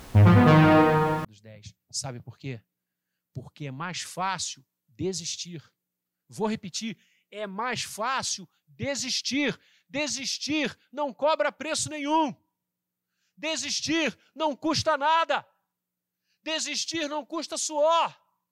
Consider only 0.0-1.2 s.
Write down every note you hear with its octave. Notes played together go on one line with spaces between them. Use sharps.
G#2
F3
B3
D#3